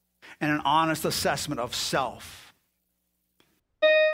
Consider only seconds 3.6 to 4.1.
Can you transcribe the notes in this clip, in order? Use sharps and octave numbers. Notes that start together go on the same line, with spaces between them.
D#5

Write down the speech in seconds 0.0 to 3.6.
and an honest assessment of self.